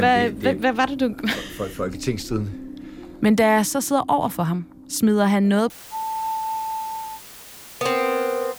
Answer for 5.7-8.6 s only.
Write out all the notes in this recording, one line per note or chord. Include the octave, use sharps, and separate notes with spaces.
A5
B3 C4 A#4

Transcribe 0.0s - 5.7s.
Hvad, det- det- hvad, hvad var det, du... for Folketingstiden. Men da jeg så sidder over for ham, smider han noget